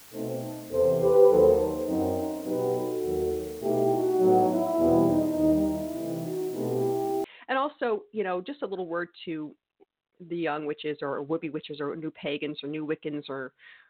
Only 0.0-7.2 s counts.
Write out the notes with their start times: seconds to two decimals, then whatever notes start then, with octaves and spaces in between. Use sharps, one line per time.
0.12 B2 A3 C4 D#4 A4 C5
0.70 E2 C3 E3 A4 C5
1.00 G4 B4
1.29 D#2 D#3 F#3 A4 C5
1.87 F#2 F#3 C4 D#4
2.45 B2 F#3 B3 D#4 G4 B4
2.74 F#4 A4
3.04 D#2 D#3 F#3
3.62 B2 A3 D#4 E4 G4
3.91 D#4 F#4
4.20 A2 F#3 B3
4.49 E4
4.78 E2 B2 G3 C4
5.07 D#4
5.36 D#2 D#3 G3 D#4
5.65 E4
5.94 C3 E3 A3
6.23 D#4 F#4
6.52 B2 A3 C4 E4 G4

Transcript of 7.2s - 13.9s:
And also, you know, just a little word to the young witches or would-be witches or new pagans or new Wiccans or